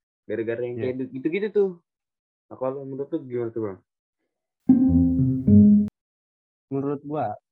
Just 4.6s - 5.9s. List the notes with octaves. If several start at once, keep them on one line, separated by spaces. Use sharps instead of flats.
C4
E2
C3
G2 G#3